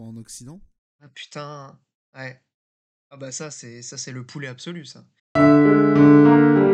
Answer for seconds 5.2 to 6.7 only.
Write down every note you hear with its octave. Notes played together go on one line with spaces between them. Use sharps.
D3 E5
G#3
D3
A#3
G3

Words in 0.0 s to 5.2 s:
en Occident. Ah putain, ouais. Ah bah ça c'est ça c'est le poulet absolu ça.